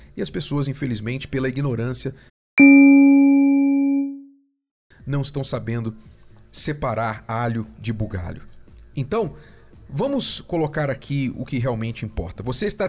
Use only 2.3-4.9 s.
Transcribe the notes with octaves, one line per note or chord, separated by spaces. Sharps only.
C#4 D7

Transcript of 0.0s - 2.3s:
E as pessoas, infelizmente, pela ignorância,